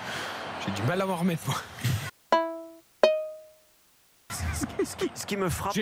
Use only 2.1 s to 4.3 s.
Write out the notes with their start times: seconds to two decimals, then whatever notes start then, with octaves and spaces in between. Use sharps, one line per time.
2.32 E4
3.03 D#5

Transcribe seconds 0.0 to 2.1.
j'ai du mal à m'en remettre. moi.